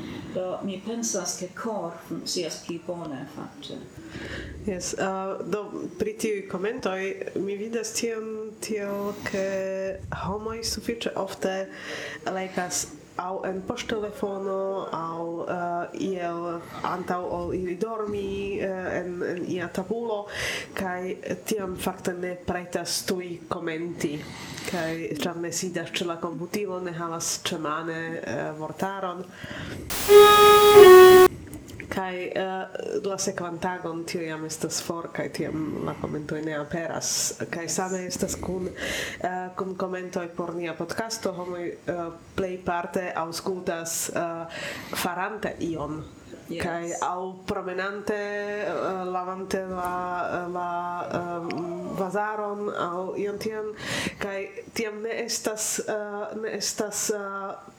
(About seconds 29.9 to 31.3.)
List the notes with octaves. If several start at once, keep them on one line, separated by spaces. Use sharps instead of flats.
G#4
F#4